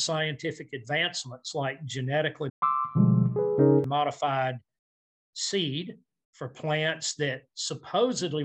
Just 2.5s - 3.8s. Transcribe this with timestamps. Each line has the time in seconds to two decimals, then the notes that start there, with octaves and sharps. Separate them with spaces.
2.62 C6 D6 E6
2.95 B2 D3 F3 G3 G#3
3.36 G#4 B4
3.58 C#3 C#4 D#4 G#4 A#4 C#5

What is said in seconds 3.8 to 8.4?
modified seed for plants that supposedly